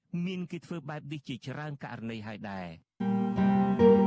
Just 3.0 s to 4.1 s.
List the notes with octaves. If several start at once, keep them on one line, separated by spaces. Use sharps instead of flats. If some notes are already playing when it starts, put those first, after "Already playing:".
Already playing: A#2 G3 A#3
C3 G3 A#3
G3 A#3 A#4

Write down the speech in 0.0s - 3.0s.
មានគេធ្វើបែបនេះជាច្រើនករណីហើយដែរ